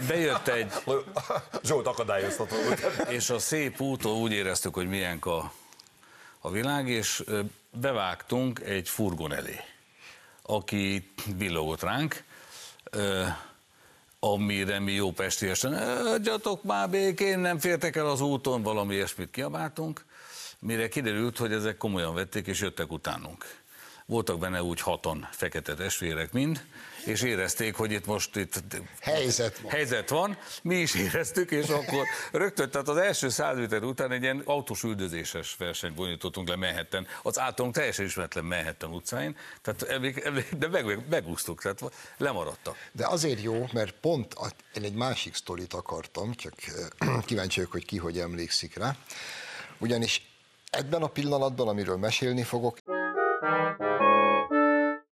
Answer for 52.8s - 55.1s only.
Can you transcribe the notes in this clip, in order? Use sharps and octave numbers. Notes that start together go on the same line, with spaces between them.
F#3 D#4 G#4
F4 G4 G#4 A#4 D#5 F#5
D#3 E3 G3
G#2 C#3 G3
D2 A2 G#3 G#5 A#5 C#6
D4 A4